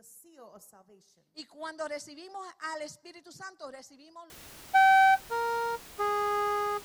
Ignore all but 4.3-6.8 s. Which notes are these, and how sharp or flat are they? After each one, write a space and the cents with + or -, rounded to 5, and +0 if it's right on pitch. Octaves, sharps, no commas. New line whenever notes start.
G5 -30
A#4 +0
G#4 -10